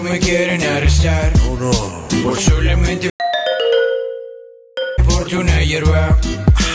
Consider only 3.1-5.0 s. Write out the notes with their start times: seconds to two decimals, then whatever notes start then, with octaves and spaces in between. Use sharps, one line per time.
3.20 F5
3.34 D#5
3.46 C5
3.60 A#4
3.72 C5
4.77 C5